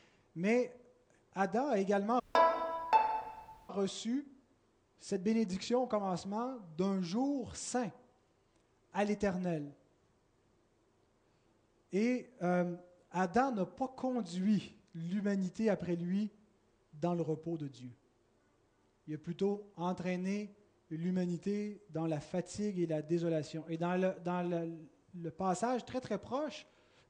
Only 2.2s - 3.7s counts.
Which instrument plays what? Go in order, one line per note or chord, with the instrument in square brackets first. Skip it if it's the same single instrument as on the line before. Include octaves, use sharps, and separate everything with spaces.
[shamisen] E4
A5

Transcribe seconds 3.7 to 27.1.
reçu cette bénédiction au commencement d'un jour saint à l'éternel. Et euh, Adam n'a pas conduit l'humanité après lui dans le repos de Dieu. Il a plutôt entraîné l'humanité dans la fatigue et la désolation. Et dans le, passage très très proche